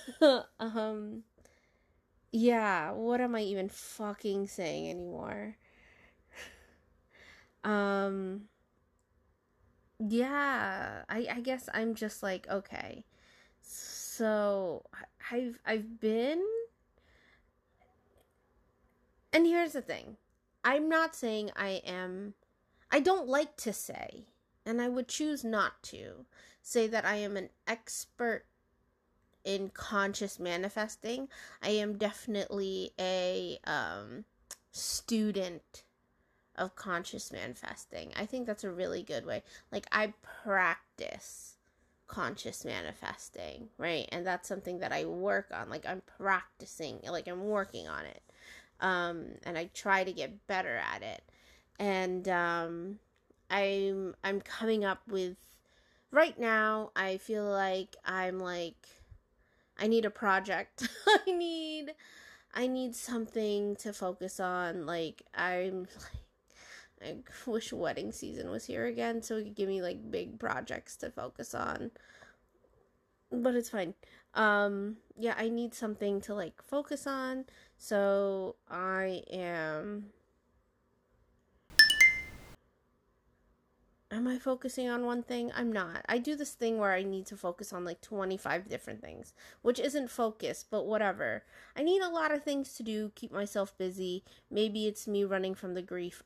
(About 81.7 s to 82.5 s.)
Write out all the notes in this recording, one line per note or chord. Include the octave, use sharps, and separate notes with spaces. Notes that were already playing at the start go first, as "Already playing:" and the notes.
A6
F#7
C7